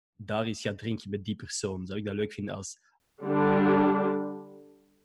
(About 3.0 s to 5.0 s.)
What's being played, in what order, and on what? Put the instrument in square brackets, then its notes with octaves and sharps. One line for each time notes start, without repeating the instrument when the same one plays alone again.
[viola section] D3 G3 D4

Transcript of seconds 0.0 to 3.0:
daar iets gaat drinken met die persoon? Zou ik dat leuk vinden als...